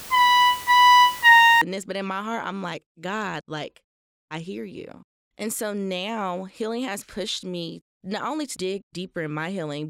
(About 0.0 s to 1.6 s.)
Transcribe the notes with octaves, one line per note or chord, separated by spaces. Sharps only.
B5
B5
A#5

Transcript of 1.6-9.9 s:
and this? But in my heart, I'm like, God, like, I hear you. And so now healing has pushed me not only to dig deeper in my healing,